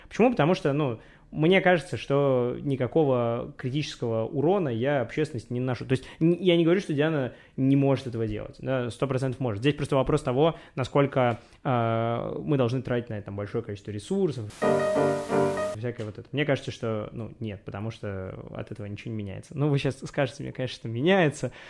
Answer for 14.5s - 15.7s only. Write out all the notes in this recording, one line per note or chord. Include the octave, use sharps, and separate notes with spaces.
G2 D3 G3 A#3 D#5
D#5
G2 D3 G3 A#3
G2 D3 G3 A#3
D#5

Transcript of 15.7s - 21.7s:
и всякое вот это. Мне кажется, что ну, нет, потому что от этого ничего не меняется. Ну, вы сейчас скажете мне, конечно, что меняется,